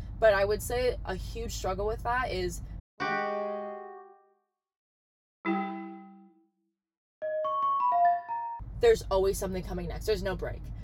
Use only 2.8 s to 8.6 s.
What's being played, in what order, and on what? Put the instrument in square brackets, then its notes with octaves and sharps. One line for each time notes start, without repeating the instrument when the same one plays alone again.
[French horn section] G#3 D#5 [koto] F#4 G4
[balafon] G3 E4 G4 G5
[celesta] D#5
C#6
C#6
B5
F5
A6
A#5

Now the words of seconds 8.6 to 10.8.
there's always something coming next. There's no break